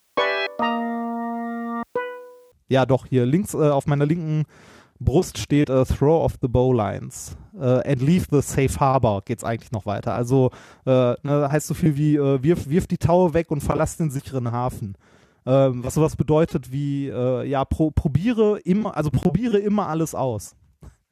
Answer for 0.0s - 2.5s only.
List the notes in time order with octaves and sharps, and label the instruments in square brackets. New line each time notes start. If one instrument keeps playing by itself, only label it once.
[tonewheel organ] G4 E5 G#5 [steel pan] B4 D5 C#6
[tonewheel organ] A#3 [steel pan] D#5 A#5
[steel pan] B4